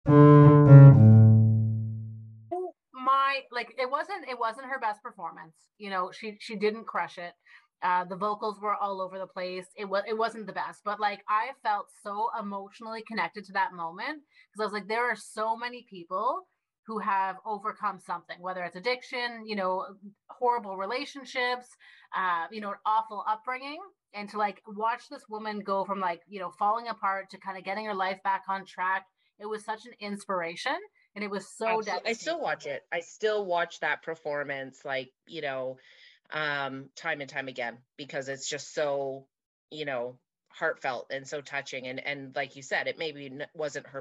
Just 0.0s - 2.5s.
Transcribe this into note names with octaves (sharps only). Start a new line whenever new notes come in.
D3
C#3
A2